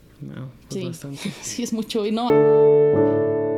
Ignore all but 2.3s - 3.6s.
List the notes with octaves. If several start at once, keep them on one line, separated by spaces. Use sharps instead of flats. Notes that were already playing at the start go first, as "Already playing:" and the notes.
Already playing: D3 A3 D4 A4
A2 A3 D4